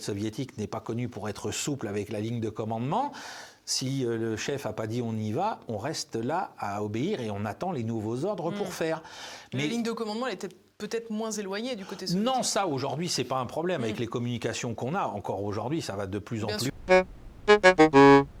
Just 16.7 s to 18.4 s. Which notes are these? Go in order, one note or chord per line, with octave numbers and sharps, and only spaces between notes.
F#3
G#3
F#3
D#3
C#3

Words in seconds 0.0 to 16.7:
soviétique n'est pas connue pour être souple avec la ligne de commandement, si euh, le chef a pas dit on y va, on reste là à obéir et on attend les nouveaux ordres pour hmm. faire. Mais la ligne de commandement elle était peut-être moins éloigné du côté soviétique. Non, ça aujourd'hui c'est pas un problème avec mm. les communications qu'on a. Encore aujourd'hui, ça va de plus en plus